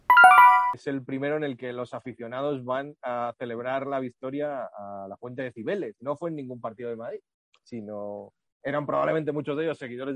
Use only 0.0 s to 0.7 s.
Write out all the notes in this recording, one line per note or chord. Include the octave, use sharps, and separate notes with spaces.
B5
F6
F#5
D6
B5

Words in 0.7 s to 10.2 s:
es el primero en el que los aficionados van a celebrar la victoria a la Fuente de Cibeles. No fue en ningún partido de Madrid, sino eran probablemente muchos de ellos seguidores